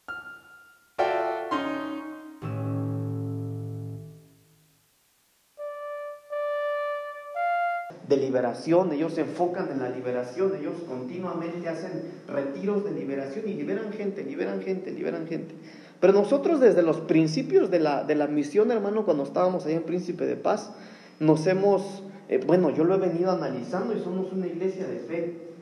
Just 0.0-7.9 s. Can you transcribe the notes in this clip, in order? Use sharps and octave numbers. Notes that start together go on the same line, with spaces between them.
F6
F4 F#4 A4 D5 E5 G5
C#4 D#4 C6
A1 A2 D#3 C#4 E6
D5
D5
F5